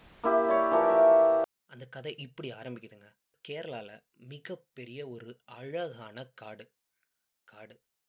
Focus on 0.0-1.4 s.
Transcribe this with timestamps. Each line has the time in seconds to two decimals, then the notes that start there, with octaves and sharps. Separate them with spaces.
0.24 A#3 E4 G4
0.48 C#5 D5
0.71 E3 F3 A#4
0.88 E5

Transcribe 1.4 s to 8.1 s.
அந்த கதை இப்படி ஆரம்பிக்குதுங்க. கேரளாவில் மிகப்பெரிய ஒரு அழகான காடு. காடு.